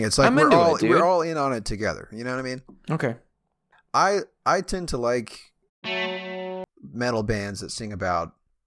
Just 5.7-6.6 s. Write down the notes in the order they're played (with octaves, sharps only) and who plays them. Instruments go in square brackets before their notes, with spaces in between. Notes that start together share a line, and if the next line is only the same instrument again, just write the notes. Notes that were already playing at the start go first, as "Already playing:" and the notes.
[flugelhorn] F#3 [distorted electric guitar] A3
[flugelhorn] F#3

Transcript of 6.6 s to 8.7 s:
metal bands that sing about